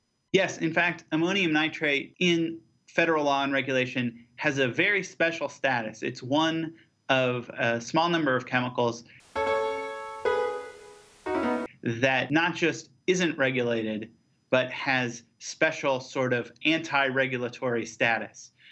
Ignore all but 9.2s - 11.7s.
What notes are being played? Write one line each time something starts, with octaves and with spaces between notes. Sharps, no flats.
A4 C#5
A4 C#5
G#4 B4
D#4 F#4
C#4 E4
B3 D#4